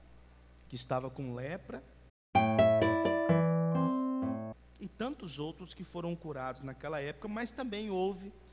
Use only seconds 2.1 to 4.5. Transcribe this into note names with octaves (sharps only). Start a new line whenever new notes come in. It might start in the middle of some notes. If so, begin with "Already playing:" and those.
A2 G5
E5
E4 D5
D5
E3
C4
A2